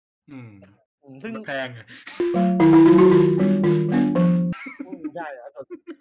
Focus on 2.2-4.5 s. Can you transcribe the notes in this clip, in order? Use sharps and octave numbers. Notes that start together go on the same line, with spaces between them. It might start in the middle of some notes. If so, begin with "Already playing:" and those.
Already playing: F4
F#3 A3
D#3 E4
E4
F#3 A3 F4
F#4
D#3 F4
G3 B3 D4
D#3 F4
G3 B3 D4
F3